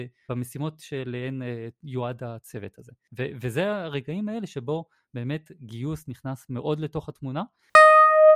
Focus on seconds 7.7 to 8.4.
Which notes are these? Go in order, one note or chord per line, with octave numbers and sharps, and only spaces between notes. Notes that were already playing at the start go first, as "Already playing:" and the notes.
D#5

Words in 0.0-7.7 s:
במשימות שלהן אה, יועד הצוות הזה. וזה הרגעים האלה שבו באמת גיוס נכנס מאוד לתוך התמונה,